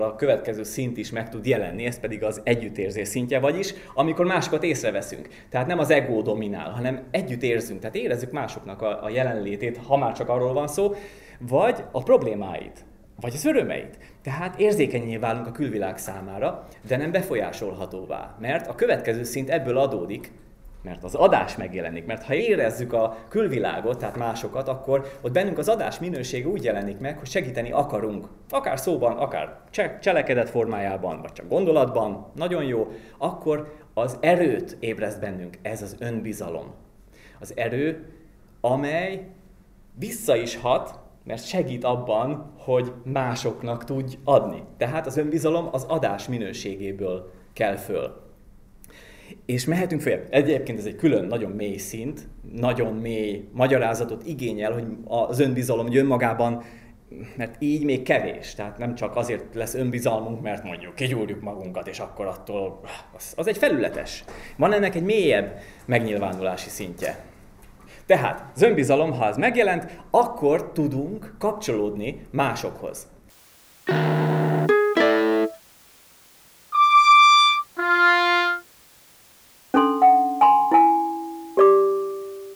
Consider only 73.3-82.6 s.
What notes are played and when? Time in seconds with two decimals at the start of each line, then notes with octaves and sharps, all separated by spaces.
73.89 D3 D#3 F#4
74.69 G#4
74.97 E4 A4 D5 E5
76.75 D6
77.80 F4
79.74 C#4 D4 A4 C6
80.02 F#5
80.41 G#5 B5 C6
80.71 E4 G#5
81.57 G4 D5 D6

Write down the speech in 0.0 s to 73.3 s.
a következő szint is meg tud jelenni, ez pedig az együttérzés szintje, vagyis amikor másokat észreveszünk. Tehát nem az ego dominál, hanem együtt érzünk, tehát érezzük másoknak a, a jelenlétét, ha már csak arról van szó, vagy a problémáit, vagy az örömeit. Tehát érzékenyé válunk a külvilág számára, de nem befolyásolhatóvá, mert a következő szint ebből adódik, mert az adás megjelenik. Mert ha érezzük a külvilágot, tehát másokat, akkor ott bennünk az adás minősége úgy jelenik meg, hogy segíteni akarunk. Akár szóban, akár cselekedet formájában, vagy csak gondolatban, nagyon jó, akkor az erőt ébreszt bennünk, ez az önbizalom. Az erő, amely vissza is hat, mert segít abban, hogy másoknak tudj adni. Tehát az önbizalom az adás minőségéből kell föl. És mehetünk fel. Egyébként ez egy külön, nagyon mély szint, nagyon mély magyarázatot igényel, hogy az önbizalom, hogy önmagában mert így még kevés. Tehát nem csak azért lesz önbizalmunk, mert mondjuk kigyúrjuk magunkat, és akkor attól az, az egy felületes. Van ennek egy mélyebb megnyilvánulási szintje. Tehát az önbizalom, ha ez megjelent, akkor tudunk kapcsolódni másokhoz.